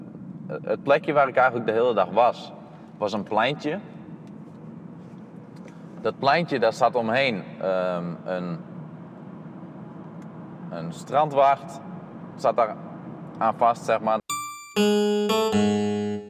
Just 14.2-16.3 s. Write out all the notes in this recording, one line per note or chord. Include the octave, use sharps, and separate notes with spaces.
D6
G#3
A3
G#2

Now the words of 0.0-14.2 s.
uh, het plekje waar ik eigenlijk de hele dag was, was een pleintje. Dat pleintje, daar zat omheen um, een, een strandwacht. Zat daar aan vast, zeg maar.